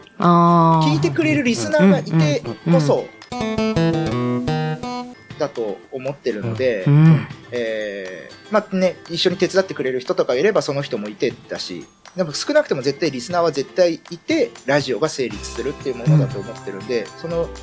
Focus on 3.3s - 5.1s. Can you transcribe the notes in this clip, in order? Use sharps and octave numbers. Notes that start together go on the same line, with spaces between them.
B3
A3
A3
E3
D#3
A2
B2
D#3
B3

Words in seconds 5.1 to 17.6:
だと思ってるので、うんえーまあね、一緒に手伝ってくれる人とかいればその人もいてだしでも少なくとも絶対リスナーは絶対いてラジオが成立するっていうものだと思ってるんで、その